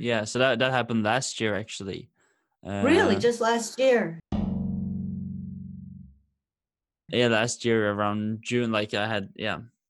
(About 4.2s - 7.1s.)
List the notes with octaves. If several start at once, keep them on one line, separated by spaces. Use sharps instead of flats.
F#1 C#2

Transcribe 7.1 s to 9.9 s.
yeah last year around june like i had yeah